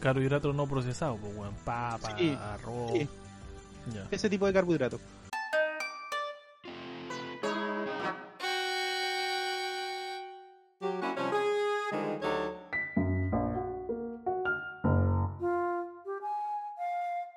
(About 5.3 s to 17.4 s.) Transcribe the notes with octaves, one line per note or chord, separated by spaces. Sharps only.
A5
D#4
D6
D5
A3 C4 F4
B4
G#3 D#4 E4 G#4 C#5
C#3 C4 D#4 E4 G5
A#2 F#3
F#4 G5
F#3 G4
A#3 C#4 D4 E4 F#4
C3 F3 G3 C#4
G#4
D3 D#3 F3 G3 G#3
D2 F#3 D#4 G4 A4 C#5
B6
F#2
A#1
F#4
A#3
F#4
F6
F#1
F4
G4
G#5
F5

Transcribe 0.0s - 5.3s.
carbohidratos no procesados, pues, weón. Papa, Sí, arroz. sí. Ya. Ese tipo de carbohidratos.